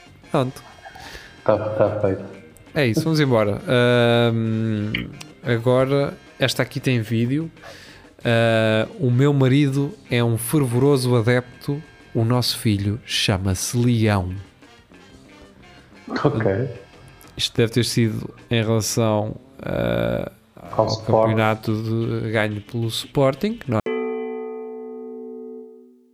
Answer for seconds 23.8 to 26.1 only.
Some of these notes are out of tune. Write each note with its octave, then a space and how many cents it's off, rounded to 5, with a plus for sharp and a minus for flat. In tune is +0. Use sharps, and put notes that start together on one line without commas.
B3 +0 F#4 +40 A4 +0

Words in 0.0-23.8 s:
Pronto, Está tá feito. é isso, vamos embora. Agora, esta aqui tem vídeo. Ah, o meu marido é um fervoroso adepto. O nosso filho chama-se Leão. Ok. Isto deve ter sido em relação ah, Ao ao campeonato de ganho pelo Sporting, não